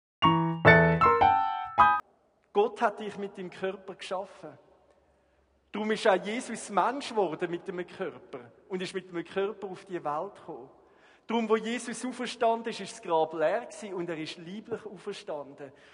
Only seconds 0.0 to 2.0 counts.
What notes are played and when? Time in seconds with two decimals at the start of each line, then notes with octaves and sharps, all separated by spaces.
0.22 E3 A#5 C#6 F7
0.65 E2 A4 E5 F#6 A6 C#7
1.01 A#4 C6 E6
1.21 F#5 G5 A5
1.78 G#5 B5 D#6 G6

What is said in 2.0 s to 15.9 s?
Gott hat dich mit dem Körper geschaffen. Darum ist auch Jesus Mensch geworden mit dem Körper und ist mit dem Körper auf die Welt gekommen. Darum, wo Jesus auferstanden ist, ist das Grab leer gewesen und er ist lieblich auferstanden.